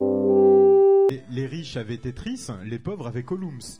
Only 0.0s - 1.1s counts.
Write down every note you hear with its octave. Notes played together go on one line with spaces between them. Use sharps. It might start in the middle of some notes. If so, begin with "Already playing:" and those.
Already playing: G2 G3 C4
G4